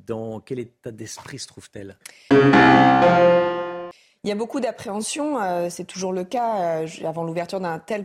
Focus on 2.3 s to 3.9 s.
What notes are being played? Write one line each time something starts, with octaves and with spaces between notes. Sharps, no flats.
C#3
C2
F3